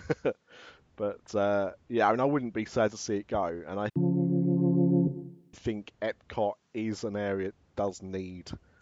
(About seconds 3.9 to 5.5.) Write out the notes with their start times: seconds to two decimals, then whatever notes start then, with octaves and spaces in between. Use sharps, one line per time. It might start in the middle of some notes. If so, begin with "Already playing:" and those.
3.96 C#3 F3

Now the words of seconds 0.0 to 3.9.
but uh, yeah, I mean, I wouldn't be sad to see it go, and I